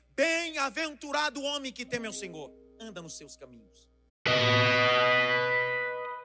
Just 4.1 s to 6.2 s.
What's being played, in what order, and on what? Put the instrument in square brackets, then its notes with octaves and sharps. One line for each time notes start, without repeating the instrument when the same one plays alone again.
[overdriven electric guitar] B4 D#5